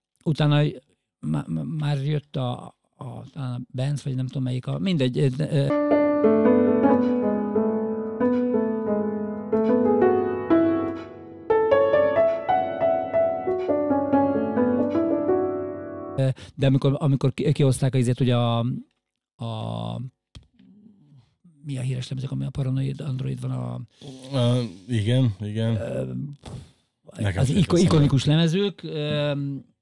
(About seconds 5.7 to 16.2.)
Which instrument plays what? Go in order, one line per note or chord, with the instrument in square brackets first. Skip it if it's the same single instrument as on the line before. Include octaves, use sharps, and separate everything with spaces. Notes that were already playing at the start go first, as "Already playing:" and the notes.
Already playing: [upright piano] D4
D4
A3
B3
A3
C#4
B3
G#3
A3
B3
A3
G#3
A3
B3
G#4
F#4
E4
A4
C#5
D5
E5
F#5
E5
E5
F#4
D4
C#4
C#4
A3
B3
D4
E4
D4
F#4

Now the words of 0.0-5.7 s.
utána már jött a, a, a Benz, vagy nem tudom melyik, a, mindegy,